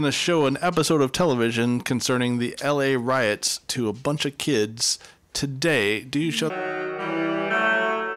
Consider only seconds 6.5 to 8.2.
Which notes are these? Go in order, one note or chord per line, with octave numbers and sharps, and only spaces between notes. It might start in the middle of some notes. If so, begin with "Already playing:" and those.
Already playing: D#3 F#3
E3 G3
F#3 A3